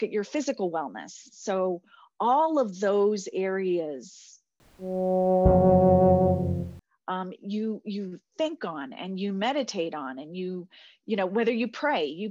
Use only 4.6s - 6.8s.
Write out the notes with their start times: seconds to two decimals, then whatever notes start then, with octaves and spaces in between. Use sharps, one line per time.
4.81 F#3
5.45 F#1 F2 F3